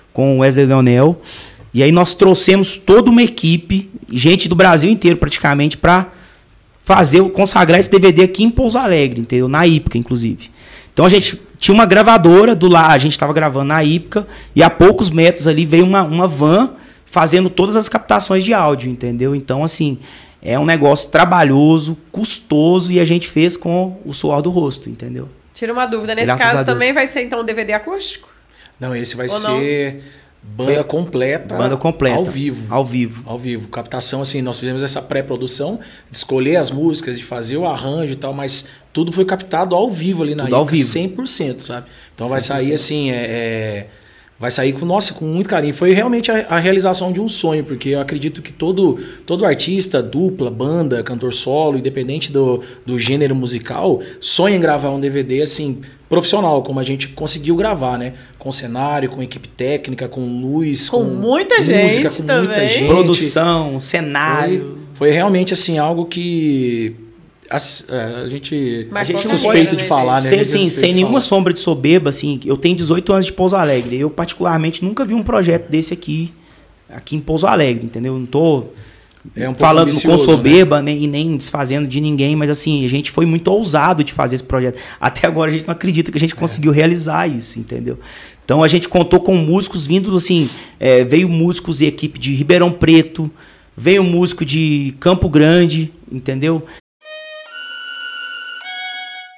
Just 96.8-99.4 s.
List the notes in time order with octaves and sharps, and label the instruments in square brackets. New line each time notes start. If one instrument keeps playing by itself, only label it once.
[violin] D#5
F6 F#6
F#5 G#6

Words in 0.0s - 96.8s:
Com o Wesley Leonel. E aí nós trouxemos toda uma equipe, gente do Brasil inteiro praticamente, para fazer, consagrar esse DVD aqui em Pouso Alegre, entendeu? Na Ípica, inclusive. Então a gente tinha uma gravadora do lado, a gente estava gravando na Ípica, e a poucos metros ali veio uma, uma van fazendo todas as captações de áudio, entendeu? Então, assim, é um negócio trabalhoso, custoso e a gente fez com o suor do rosto, entendeu? Tira uma dúvida, nesse Graças caso também vai ser então um DVD acústico? Não, esse vai Ou não? Banda completa. Banda completa. Ao vivo. Ao vivo. Ao vivo. Captação, assim, nós fizemos essa pré-produção, de escolher as músicas, de fazer o arranjo e tal, mas tudo foi captado ao vivo ali na Tudo ao época, vivo. 100%, sabe? Então vai 100%. sair assim, é, é, vai sair com, nossa, com muito carinho. Foi realmente a, a realização de um sonho, porque eu acredito que todo, todo artista, dupla, banda, cantor solo, independente do, do gênero musical, sonha em gravar um DVD, assim, profissional, como a gente conseguiu gravar, né? Com cenário, com equipe técnica, com luz, Com muita gente com muita também. gente. Produção, cenário. Foi, foi realmente assim algo que as- é, a gente, a gente carreira, suspeita né, de falar, né? A Sem, gente sem, de nenhuma falar. sombra de soberba, assim, eu tenho 18 anos de Pouso Alegre. Eu, particularmente, nunca vi um projeto desse aqui, aqui em Pouso Alegre, entendeu? Não tô É um falando com soberba nem, e nem desfazendo de ninguém, mas assim, a gente foi muito ousado de fazer esse projeto. Até agora a gente não acredita que a gente É. conseguiu realizar isso, entendeu? Então a gente contou com músicos vindo assim, é, veio músicos e equipe de Ribeirão Preto, veio músico de Campo Grande, entendeu?